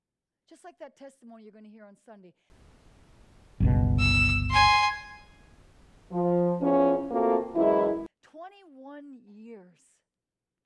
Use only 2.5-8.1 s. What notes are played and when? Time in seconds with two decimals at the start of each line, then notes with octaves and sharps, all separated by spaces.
3.60 G1 C#2 B2
3.99 E6
4.50 G#5 C6
6.12 F3
6.60 E2 E3 F3 C#4
7.11 A3 A#3 C4 F4 F#4 A4
7.55 F#2 E3 G#3 E4